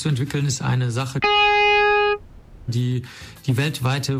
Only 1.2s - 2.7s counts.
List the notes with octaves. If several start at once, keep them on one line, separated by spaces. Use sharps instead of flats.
G#4